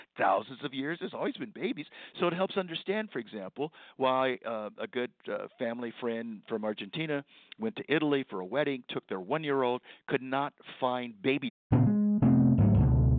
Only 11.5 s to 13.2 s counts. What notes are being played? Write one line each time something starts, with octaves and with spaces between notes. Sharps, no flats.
A#2 C#3 B3 C4
G#3
C3 A3 B3 C4
G1 G#2 F#3 A3
C#2 B2 D3